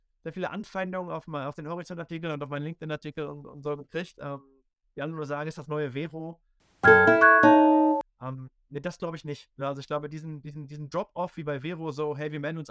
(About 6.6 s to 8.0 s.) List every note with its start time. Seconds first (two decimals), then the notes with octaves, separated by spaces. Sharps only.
6.83 F#2 A4 G5 F6 G#6
7.07 E4
7.21 C#6 F#6 G#6
7.43 D#4 C#5 A5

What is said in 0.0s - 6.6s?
sehr viele Anfeindungen auf, mein, auf den Horizont-Artikel und auf meinen LinkedIn-Artikel und, und, so gekriegt. Ähm, die anderen nur sagen, ist das neue Vero.